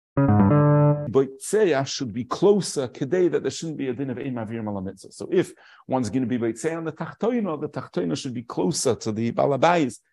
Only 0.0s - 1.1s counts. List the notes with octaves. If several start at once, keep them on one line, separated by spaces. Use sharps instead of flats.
C#3
G#2
G2
D3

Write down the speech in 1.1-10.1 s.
boitzeya should be closer today that there shouldn't be a din of ein mavir malamitzah. So if one's going to be boitzeya on the tachtoino, the tachtoino should be closer to the balabais,